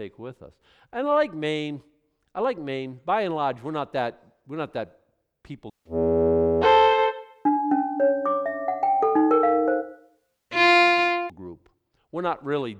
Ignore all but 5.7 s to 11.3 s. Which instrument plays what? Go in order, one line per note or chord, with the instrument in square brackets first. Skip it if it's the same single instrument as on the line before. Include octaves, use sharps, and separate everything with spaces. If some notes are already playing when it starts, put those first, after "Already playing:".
[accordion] E2
[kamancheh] A4 C5
[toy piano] D4
C#4
C#5
D6
E5
F#5
G5
A4
D#4
A#4
F5
C5
[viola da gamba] F4